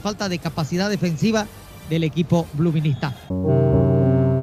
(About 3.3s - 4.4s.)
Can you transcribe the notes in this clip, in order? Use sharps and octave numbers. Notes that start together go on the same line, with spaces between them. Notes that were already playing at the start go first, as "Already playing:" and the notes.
Already playing: F#2
C3 D#3
F#2
C4